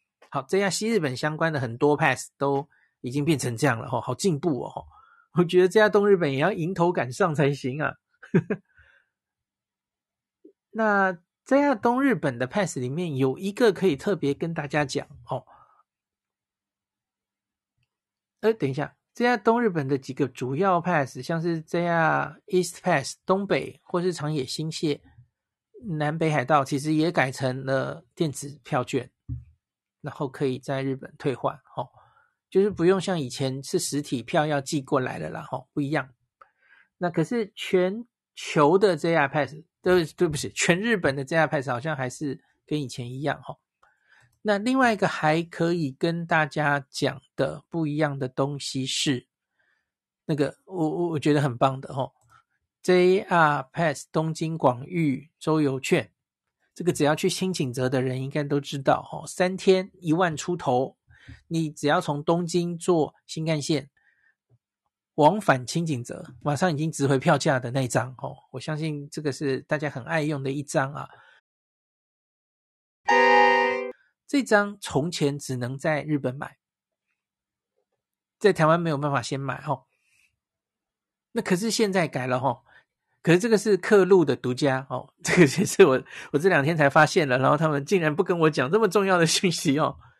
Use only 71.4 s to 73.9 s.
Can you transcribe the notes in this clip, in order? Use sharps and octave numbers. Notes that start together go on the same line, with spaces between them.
B3 G4 C5 G#5 A#5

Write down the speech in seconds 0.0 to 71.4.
好，这样西日本相关的很多 pass 都 已经变成这样了哈，好进步哦！我觉得这家东日本也要迎头赶上才行啊。那这样东日本的 pass 里面有一个可以特别跟大家讲哦。呃，等一下，这样东日本的几个主要 pass，像是这样 East Pass 东北或是长野新泻 南北海道，其实也改成了电子票券。然后可以在日本退换，哦，就是不用像以前是实体票要寄过来的啦，吼，不一样。那可是全 球的 JR Pass，对，对不起，全日本的 JR Pass 好像还是跟以前一样，哈。那另外一个还可以跟大家讲的不一样的东西是，那个我我我觉得很棒的，吼，JR Pass 东京广域周游券。这个只要去轻井泽的人应该都知道，哦，三天一万出头，你只要从东京坐新干线往返轻井泽，马上已经值回票价的那张，哦，我相信这个是大家很爱用的一张啊。